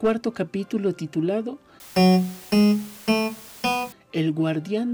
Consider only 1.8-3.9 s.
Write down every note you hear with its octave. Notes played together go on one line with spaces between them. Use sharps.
F#3
G#3
A3
B3